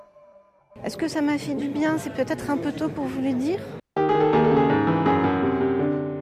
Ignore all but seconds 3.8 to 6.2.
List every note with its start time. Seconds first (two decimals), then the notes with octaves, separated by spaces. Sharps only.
3.96 D#3 G4
4.09 G#4
4.15 D#3
4.20 A4
4.33 D#2 G#4
4.44 A4
4.52 C#3 G#4
4.70 G#2
4.87 E3
5.06 F#2 G#4
5.24 F#2
5.42 C3
5.60 C3
5.79 D3